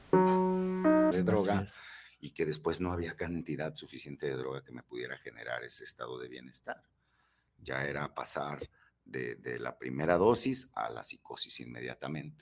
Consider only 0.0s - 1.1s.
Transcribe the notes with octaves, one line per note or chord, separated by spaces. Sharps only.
F#3
D#4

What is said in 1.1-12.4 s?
de droga y que después no había cantidad suficiente de droga que me pudiera generar ese estado de bienestar. Ya era pasar de, la primera dosis a la psicosis inmediatamente.